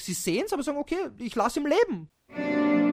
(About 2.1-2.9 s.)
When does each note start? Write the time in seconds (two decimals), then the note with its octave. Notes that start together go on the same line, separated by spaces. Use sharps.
2.32 C3 F#3 A#3 D4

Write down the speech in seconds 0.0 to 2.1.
Sie sehen es, aber sagen, okay, ich lasse ihm leben.